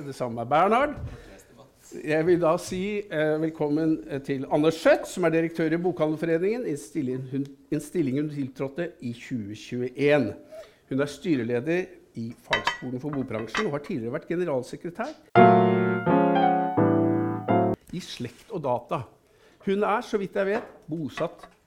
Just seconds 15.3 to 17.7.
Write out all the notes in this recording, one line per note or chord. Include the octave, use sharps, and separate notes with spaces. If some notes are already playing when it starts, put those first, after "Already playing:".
A#2 F#3 A3 F5
F3 G#3 C#4
G5
F#5
A2 E3 G3 B3 D4
A2 F#3 A3 C4 F5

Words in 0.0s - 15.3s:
Det samme er Bernhard. Jeg vil da si eh, velkommen til Anders Skjøtt, som er direktør i Bokhandlerforeningen, en stilling, hun, en stilling hun tiltrådte i 2021. Hun er styreleder i Fagskolen for bokbransjen og har tidligere vært generalsekretær